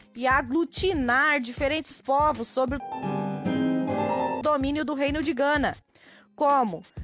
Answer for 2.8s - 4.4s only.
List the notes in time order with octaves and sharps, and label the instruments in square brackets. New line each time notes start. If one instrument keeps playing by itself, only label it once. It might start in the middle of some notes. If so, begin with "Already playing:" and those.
Already playing: [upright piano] G5
A5
[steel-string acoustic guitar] D3 G3 B3 [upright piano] G#5
[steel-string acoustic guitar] E3 G#3 C4 D#4
[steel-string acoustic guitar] A3 D4 G4 C5 [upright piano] G#5
[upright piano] A5
A#5
A5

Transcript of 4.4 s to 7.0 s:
domínio do reino de Gana, como